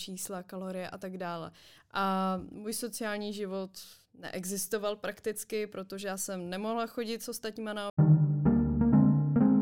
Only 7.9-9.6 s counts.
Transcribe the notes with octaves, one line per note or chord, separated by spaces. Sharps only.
D3 D#3 G3
D2 G3 A#3
A#3
D3 G#3 C4
A#3
G#3 C4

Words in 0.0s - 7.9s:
čísla, kalorie a tak dále. A můj sociální život neexistoval prakticky, protože já jsem nemohla chodit s ostatníma na